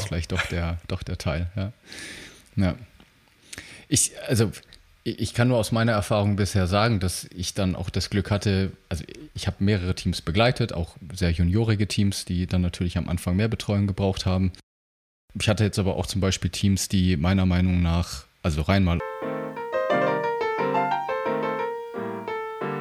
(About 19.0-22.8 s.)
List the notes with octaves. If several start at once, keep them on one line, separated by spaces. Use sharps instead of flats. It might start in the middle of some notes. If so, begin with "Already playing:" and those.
Already playing: A4 C5
D#3 A3 C4
A#4
C5 D#5
C3 D#3 G3 D5 F5
C5
A#4 D5
A#4
A4
D3 G3 C4 A#4
F5 A5
G5 A#5
A4 C5
D#3 A3 C4 A#4
A4 C5
A#4
A2 G3 A#3
A4
D3 G3 A#3